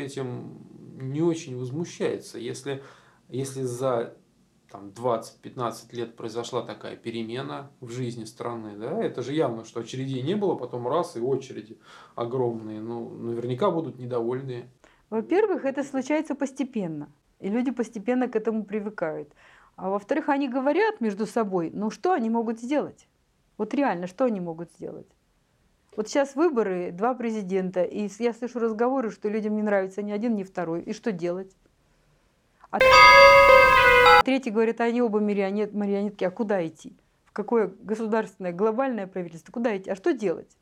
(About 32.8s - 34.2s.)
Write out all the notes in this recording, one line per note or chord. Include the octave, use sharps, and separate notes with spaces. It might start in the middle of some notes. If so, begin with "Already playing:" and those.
C5
C#5 B5 D#6 G#6 C7 E7
C5
C5
B4
G#5 E6